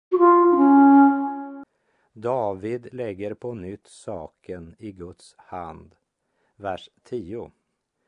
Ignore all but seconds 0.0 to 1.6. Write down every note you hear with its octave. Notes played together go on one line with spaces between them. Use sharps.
F#4
F4
D#4
C#4